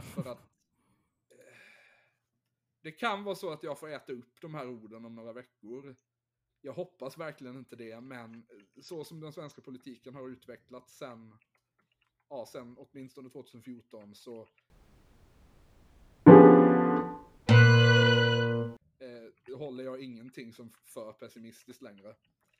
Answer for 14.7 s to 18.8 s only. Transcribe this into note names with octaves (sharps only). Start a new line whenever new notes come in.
D3 F3 B3 C#4 G4 G#4
A#2 B4 F#6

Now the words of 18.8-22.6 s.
eh, håller jag ingenting som för pessimistiskt längre.